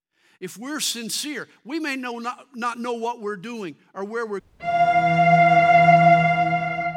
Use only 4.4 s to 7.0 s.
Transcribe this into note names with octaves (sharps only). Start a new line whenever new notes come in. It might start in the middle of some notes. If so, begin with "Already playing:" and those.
E3 F5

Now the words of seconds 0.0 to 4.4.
If we're sincere, we may know not, not know what we're doing or where we're